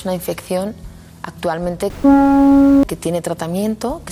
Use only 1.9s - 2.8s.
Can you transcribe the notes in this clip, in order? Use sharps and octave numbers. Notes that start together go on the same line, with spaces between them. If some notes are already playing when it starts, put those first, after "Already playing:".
C#4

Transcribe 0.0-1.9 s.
una infección actualmente